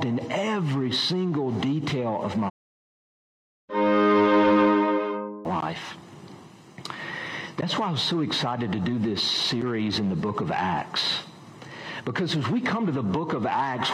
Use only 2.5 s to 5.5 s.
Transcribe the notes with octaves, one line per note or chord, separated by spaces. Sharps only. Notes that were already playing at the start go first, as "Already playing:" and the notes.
G#3 D#4 C5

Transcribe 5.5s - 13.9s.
life. That's why I was so excited to do this series in the book of Acts. Because as we come to the book of Acts,